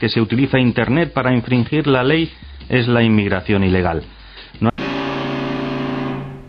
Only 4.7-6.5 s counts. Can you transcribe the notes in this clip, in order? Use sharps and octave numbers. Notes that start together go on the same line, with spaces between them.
C#3 G3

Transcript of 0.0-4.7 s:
que se utiliza Internet para infringir la ley es la inmigración ilegal. No